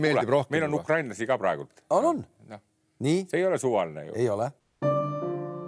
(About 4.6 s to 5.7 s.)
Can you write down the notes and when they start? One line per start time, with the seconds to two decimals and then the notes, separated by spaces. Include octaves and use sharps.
4.82 D3 D5
5.22 F3